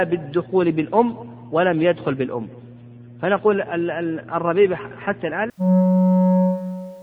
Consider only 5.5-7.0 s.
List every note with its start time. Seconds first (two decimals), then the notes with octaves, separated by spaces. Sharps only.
5.60 F#3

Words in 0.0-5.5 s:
بالدخول بالأم ولم يدخل بالأم. فنقول الربيبة حتى الآن